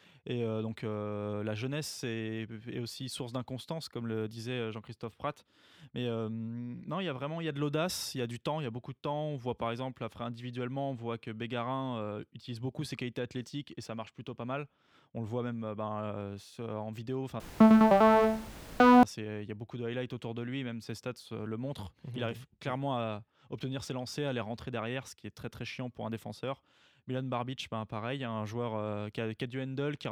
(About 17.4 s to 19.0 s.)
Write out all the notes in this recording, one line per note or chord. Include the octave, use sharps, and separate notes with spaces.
A3
A3
A3
G3
A3
B3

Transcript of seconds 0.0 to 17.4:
Et euh, donc euh, la jeunesse est, est aussi source d'inconstance, comme le disait Jean-Christophe Pratt. Mais euh, non, il y a vraiment il y a de l'audace, il y a du temps, il y a beaucoup de temps. On voit par exemple, après individuellement, on voit que Bégarin utilise beaucoup ses qualités athlétiques et ça marche plutôt pas mal. On le voit même ben, en vidéo.